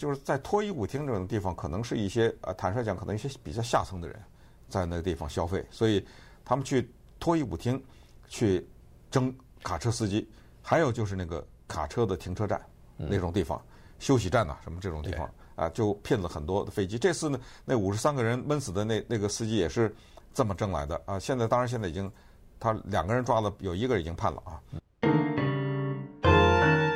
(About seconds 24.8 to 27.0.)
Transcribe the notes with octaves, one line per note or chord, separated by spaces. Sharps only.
D3 D#3 A3 A#3
C#3 G3
F2 D#3 G#3 F4 A#4 C5 A5
D#3 C#4 C#5 F#6